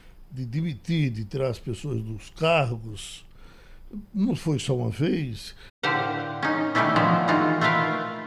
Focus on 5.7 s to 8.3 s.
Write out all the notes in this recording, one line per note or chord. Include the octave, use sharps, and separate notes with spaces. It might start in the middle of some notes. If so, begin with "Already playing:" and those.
A2 D3 G4 C5 F5 F#5
C#4 D#4
D#3 G3 A3 C#4 D4 E4
A#2 F3 G#3 B3
D#3 E3 D#4 F4 F#4
A3 F4 A#4 B4 F5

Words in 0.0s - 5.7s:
de demitir, de tirar as pessoas dos cargos, não foi só uma vez.